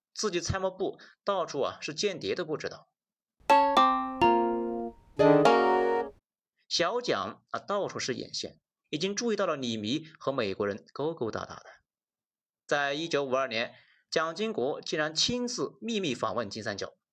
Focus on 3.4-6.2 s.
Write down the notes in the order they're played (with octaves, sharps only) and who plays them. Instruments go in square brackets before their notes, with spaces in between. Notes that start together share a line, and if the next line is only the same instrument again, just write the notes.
[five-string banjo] C#4 C#5 [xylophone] A5
[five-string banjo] C4 [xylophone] D6
[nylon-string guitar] A#3 F4 [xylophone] A#5
[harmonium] D3 D#3 D4 [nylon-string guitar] G#4 D5 D#5
[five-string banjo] A#3 C#4 [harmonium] F#4 A#4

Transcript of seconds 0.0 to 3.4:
自己参谋部到处啊是间谍都不知道。